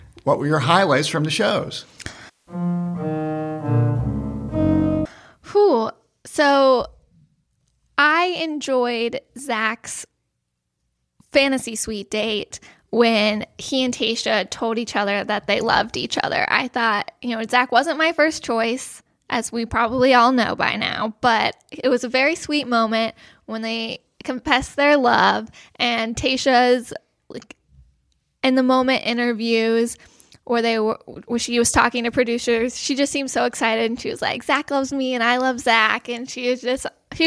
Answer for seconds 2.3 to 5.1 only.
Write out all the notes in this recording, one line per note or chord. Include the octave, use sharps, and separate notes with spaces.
F3
D#3
A#2 D3
C#2 A2
F#1 D#4